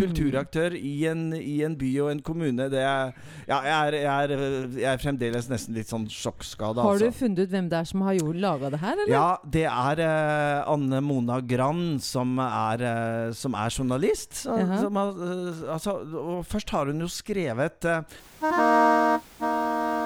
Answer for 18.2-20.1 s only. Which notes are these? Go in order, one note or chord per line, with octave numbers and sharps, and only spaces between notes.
D#4
F4
A#3 D#4
A#3 D#4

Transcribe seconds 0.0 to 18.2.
kulturaktør i en, i en by og en kommune, det er Ja, jeg er, jeg er, jeg er fremdeles nesten litt sånn sjokkskada, Har du altså. funnet ut hvem det er som har laga det her, eller? Ja, det er uh, Anne Mona Gran som er, uh, som er journalist. Så, som har, eh, altså, og først først har hun jo skrevet eh,